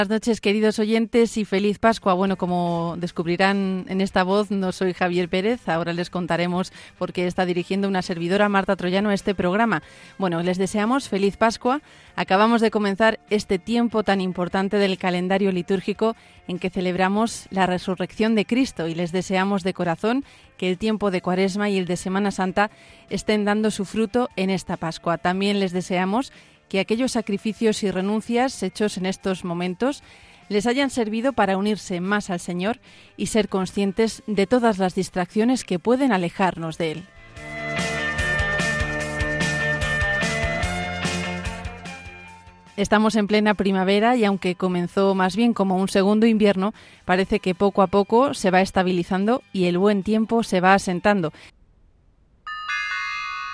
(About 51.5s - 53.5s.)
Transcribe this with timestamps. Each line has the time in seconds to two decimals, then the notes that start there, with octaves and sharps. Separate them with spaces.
52.47 D#6 A6
52.68 D6 F#6 G#6 A6 C7 D#7
52.91 C#6 F#6 A6 A#6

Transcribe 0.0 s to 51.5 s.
Buenas noches, queridos oyentes, y feliz Pascua. Bueno, como descubrirán en esta voz, no soy Javier Pérez. Ahora les contaremos por qué está dirigiendo una servidora, Marta Troyano, este programa. Bueno, les deseamos feliz Pascua. Acabamos de comenzar este tiempo tan importante del calendario litúrgico en que celebramos la resurrección de Cristo y les deseamos de corazón que el tiempo de Cuaresma y el de Semana Santa estén dando su fruto en esta Pascua. También les deseamos que aquellos sacrificios y renuncias hechos en estos momentos les hayan servido para unirse más al Señor y ser conscientes de todas las distracciones que pueden alejarnos de Él. Estamos en plena primavera y aunque comenzó más bien como un segundo invierno, parece que poco a poco se va estabilizando y el buen tiempo se va asentando.